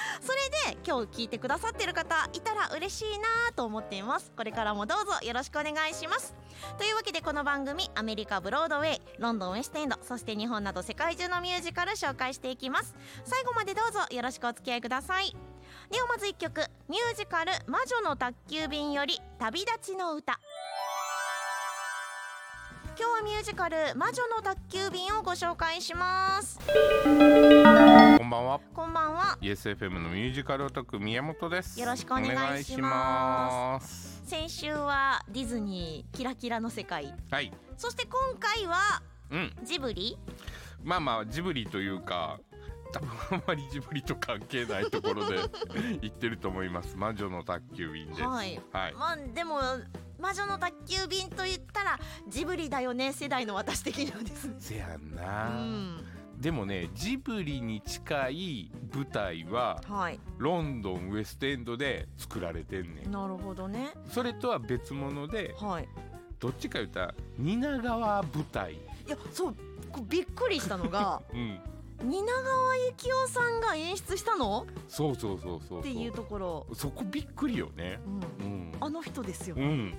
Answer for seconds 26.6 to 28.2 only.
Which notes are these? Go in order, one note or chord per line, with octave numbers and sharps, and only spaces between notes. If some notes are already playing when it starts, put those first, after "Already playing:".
D5
A4 C#5
A4
D4
D4 D5
A4
D5
A4
A3 D5
D4 E5
F#5
A3 G5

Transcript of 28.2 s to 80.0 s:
こんばんは。こんばんは。ESFM のミュージカルオタク宮本です。よろしくお願いします。先週はディズニーキラキラの世界。はい。そして今回はうん。ジブリ？まあまあジブリというか多分あんまりジブリと関係ないところで言ってると思います。魔女の宅急便です。はい、はい、まあでも魔女の宅急便と言ったらジブリだよね世代の私的にはですね。せやんうな、ん。でもねジブリに近い舞台ははい。ロンドンウェストエンドで作られてんねん。なるほどね。それとは別物ではい。どっちか言ったら蜷川舞台。いやそうこびっくりしたのが うん蜷川幸雄さんが演出したの？そうそうそうそうっていうところ、そこびっくりよね。うん、うん。あの人ですようん。